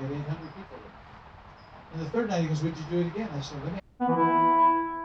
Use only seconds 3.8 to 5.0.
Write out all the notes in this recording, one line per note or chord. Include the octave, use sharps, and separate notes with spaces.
B3
E3
E4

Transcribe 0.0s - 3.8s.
We had 800 people there. And the third night, he goes, "Would you do it again?" I said, "Let me